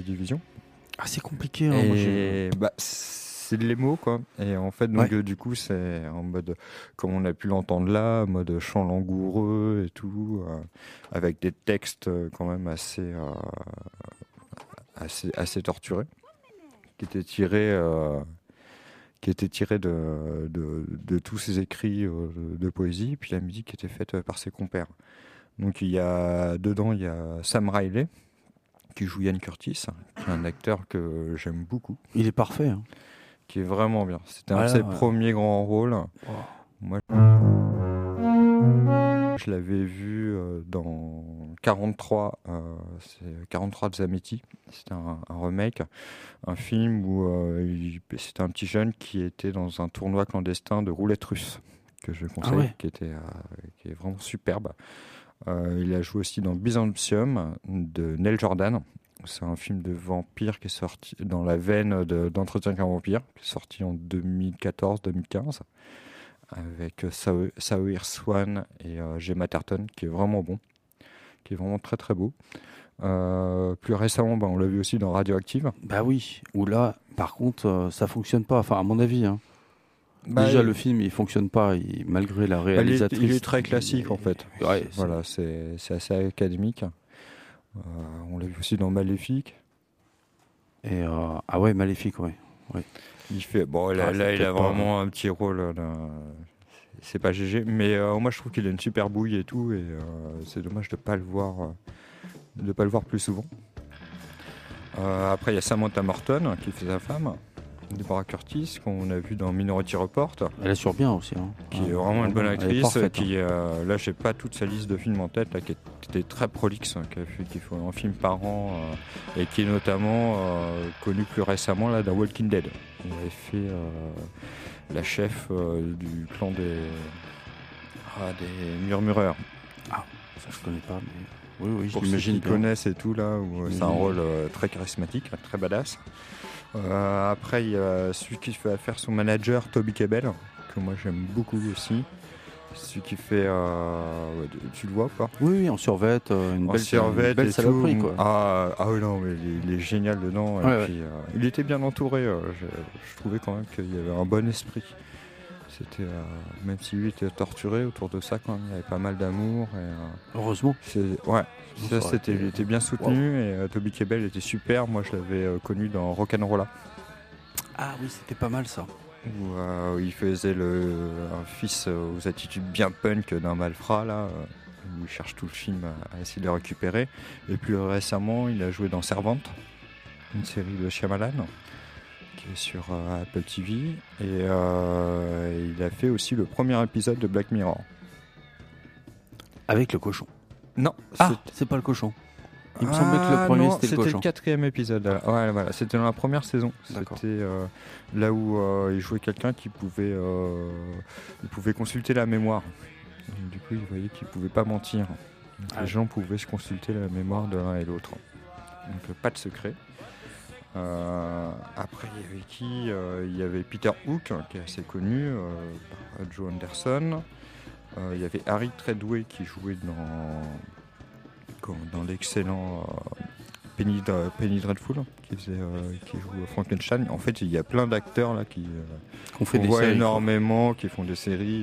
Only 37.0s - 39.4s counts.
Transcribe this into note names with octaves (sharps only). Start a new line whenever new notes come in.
A2
G#1
F#2
A#3
B2
C#4